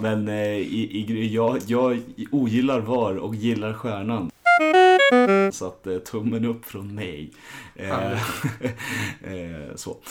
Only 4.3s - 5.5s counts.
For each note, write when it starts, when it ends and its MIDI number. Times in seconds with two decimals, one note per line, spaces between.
4.46 4.56 77
4.60 4.72 63
4.73 4.98 66
4.99 5.08 73
5.12 5.22 59
5.27 5.47 55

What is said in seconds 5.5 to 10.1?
så att tummen upp från mig. Så.